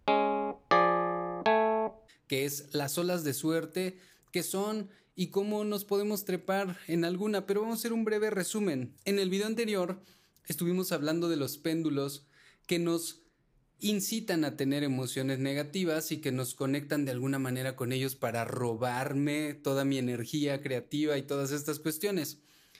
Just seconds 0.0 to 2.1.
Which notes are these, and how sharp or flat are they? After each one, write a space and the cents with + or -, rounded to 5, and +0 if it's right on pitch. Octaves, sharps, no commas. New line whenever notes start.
G#3 +0 C#4 +0
F3 +0 G#4 -15 D5 +0
A3 +0 G#5 +0